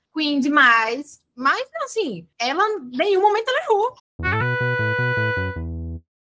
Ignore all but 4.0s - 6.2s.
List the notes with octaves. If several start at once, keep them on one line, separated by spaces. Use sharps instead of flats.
E2
F#2 F#4
A2 A4
B2 B4
B2
A2
B2
A2
F#2
E2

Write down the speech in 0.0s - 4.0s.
Queen demais. Mas, assim, ela, em nenhum momento ela errou.